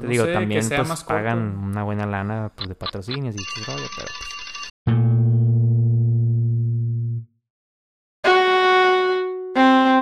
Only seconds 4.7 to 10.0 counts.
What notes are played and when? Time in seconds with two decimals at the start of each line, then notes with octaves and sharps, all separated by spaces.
4.87 A#2 A3
8.25 F#4
9.56 C4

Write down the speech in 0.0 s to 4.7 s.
Pues, Digo, también pues, pagan una buena lana pues, de patrocinios y rollo, pero